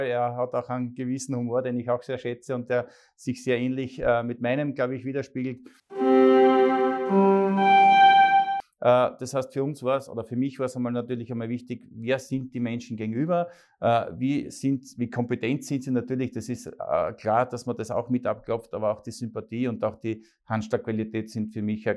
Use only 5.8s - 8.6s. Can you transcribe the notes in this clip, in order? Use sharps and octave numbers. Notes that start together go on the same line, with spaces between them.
C4 G4
G3
G5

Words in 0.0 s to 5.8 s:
Er hat auch einen gewissen Humor, den ich auch sehr schätze und der sich sehr ähnlich äh, mit meinem, glaube ich, widerspiegelt.